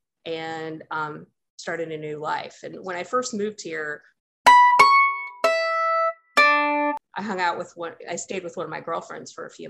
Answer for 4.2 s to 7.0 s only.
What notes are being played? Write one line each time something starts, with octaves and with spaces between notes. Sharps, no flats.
B5
C#6
E5
D4